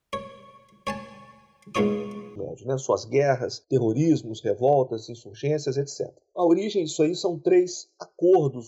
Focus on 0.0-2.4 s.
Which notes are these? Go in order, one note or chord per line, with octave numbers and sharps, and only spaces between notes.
C#5
C#5 G#5 A5
G#2 B3 F4 C#5 D#6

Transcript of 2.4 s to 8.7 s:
Médio, né? suas guerras, terrorismos, revoltas, insurgências, etc. A origem disso aí são três acordos